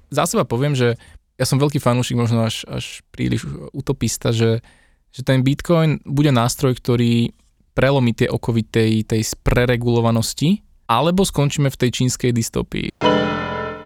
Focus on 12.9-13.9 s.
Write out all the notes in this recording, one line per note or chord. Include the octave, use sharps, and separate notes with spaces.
F1 D3 G#3 B4 B5 F#7